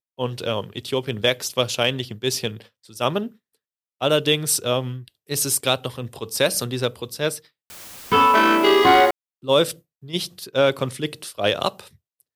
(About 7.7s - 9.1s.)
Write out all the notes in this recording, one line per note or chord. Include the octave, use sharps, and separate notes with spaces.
B3 C#4 A4
G3 A3 D4 E4
G4 G#4
C#4 F4 F#4 F#5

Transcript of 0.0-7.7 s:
und ähm, Äthiopien wächst wahrscheinlich ein bisschen zusammen. Allerdings ähm, ist es gerade noch ein Prozess und dieser Prozess